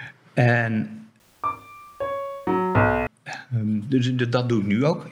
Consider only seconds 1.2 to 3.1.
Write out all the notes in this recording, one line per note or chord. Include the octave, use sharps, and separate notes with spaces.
D6
C#5
F#3
B1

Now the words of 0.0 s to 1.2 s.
En